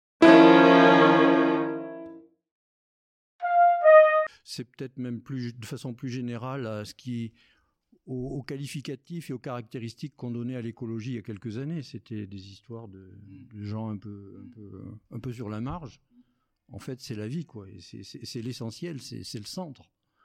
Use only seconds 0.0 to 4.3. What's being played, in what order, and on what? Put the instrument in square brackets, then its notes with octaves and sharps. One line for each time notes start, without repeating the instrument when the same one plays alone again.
[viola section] D#3 F3 C#4 [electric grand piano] E4
[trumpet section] F5
D#5